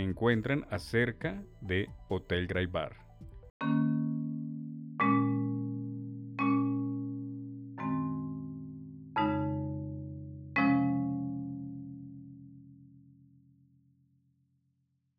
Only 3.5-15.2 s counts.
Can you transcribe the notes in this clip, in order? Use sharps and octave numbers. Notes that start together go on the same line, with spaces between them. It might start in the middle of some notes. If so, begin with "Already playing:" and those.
D#3 A#3 C#4
A#2 G#3 C#4
A#2 G#3 C#4
F#2 D#3 G#3 C4
F2 C#3 G#3 D#4
C3 F3 G#3 C#4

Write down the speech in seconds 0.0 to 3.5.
encuentran acerca de Hotel Graibar.